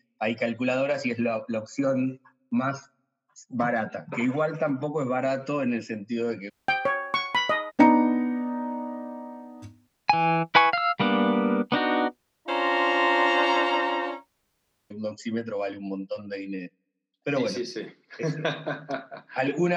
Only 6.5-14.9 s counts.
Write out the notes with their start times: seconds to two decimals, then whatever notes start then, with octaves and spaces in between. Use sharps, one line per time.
6.68 G5
6.85 C#5
7.14 C#6
7.35 B5
7.49 D#5
7.79 B3 D4 D#4 A#5 C#7
10.09 E3 G#5
10.55 E4 B4 G#5 C#6
10.73 F5 E6
11.00 G3 A#3 B3 D4
11.72 B3 D4 D#4 F#4
12.48 C#4 D4 F4 C5 A#5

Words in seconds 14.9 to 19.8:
un oxímetro vale un montón de dinero. Pero bueno, alguna